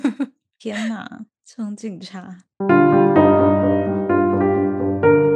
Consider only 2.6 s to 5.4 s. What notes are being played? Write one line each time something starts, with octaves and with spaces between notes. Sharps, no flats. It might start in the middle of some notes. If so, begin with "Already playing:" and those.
Already playing: G3
D3 F4
G3
G2 D#4
G2
G2
G3
G2 F4
G2
G4
G2
G2
D3 A#4